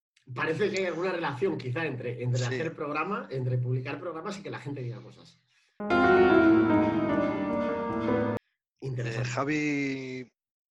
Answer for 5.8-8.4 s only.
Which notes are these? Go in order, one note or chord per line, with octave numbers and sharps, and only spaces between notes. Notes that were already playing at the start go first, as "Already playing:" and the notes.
Already playing: G#3
C4 F4
F#4
F#3
F#4
A2 E4
A#3
G#3 D#4
D#3
G3 D4
G3
A#3
A#3
A2
B3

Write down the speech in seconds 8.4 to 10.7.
Eh, Interesante. Javi,